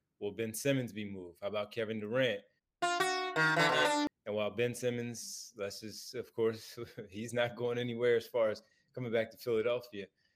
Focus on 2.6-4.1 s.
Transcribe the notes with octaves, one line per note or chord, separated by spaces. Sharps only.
F4
F#4
D#3
D3 E3
B2 D3
D4